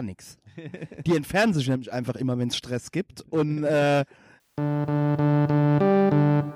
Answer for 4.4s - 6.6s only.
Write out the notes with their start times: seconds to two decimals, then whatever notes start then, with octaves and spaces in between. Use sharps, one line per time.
4.58 D3
4.88 D3
5.19 D3
5.49 D3
5.80 G3
6.11 D3